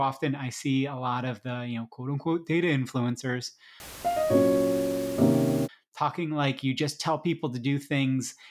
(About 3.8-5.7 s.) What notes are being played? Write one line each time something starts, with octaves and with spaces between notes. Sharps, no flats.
F5
D#5
A#2 F#3 C#4 C#5
C3 D#3 A#3 C#4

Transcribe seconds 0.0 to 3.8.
often i see a lot of the you know quote unquote data influencers